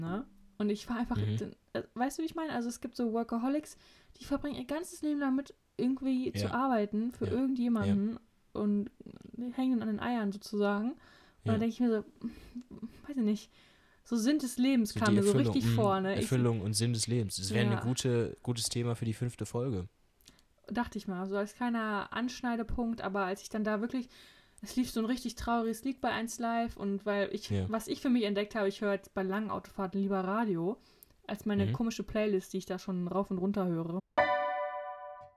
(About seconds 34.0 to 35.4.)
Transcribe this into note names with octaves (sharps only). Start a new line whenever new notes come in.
D5 F#5 B5 A6 B6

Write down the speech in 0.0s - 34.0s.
ne? Und ich war einfach, mhm. Äh, weißt du, wie ich meine? Also es gibt so Workaholics, die verbringen ihr ganzes Leben damit, irgendwie ja. zu arbeiten für ja. irgendjemanden ja. und hängen an den Eiern sozusagen. Und dann denke ich mir so, weiß ich nicht, so Sinn des Lebens so kam mir so richtig mh, vor. Ne? Erfüllung ich, und Sinn des Lebens. Das wäre ein gute, gutes Thema für die fünfte Folge. Dachte ich mal, so als kleiner Anschneidepunkt, aber als ich dann da wirklich es lief so ein richtig trauriges Lied bei 1 Live und weil ich, ja. was ich für mich entdeckt habe, ich höre jetzt bei langen Autofahrten lieber Radio als meine mhm. komische Playlist, die ich da schon rauf und runter höre